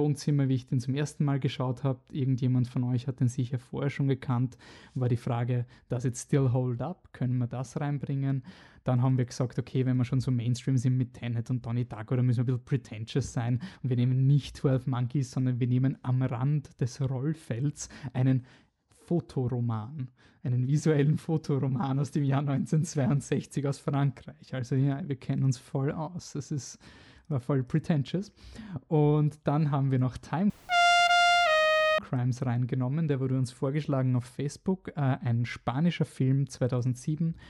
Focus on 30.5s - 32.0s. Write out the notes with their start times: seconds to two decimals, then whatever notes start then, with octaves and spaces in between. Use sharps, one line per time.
30.71 F5
31.09 F5
31.46 D#5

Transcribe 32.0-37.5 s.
Crimes reingenommen, der wurde uns vorgeschlagen auf Facebook. Äh, ein spanischer Film 2007